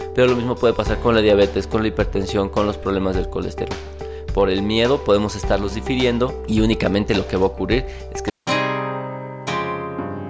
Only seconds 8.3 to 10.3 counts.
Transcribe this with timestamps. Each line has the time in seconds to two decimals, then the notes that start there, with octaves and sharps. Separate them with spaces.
8.47 C3 G3 C4 D#4 G#4
9.47 F2 C#3 G#3 C4 G4
9.98 G2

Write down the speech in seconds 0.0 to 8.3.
pero lo mismo puede pasar con la diabetes, con la hipertensión, con los problemas del colesterol. Por el miedo podemos estarlos difiriendo y únicamente lo que va a ocurrir es que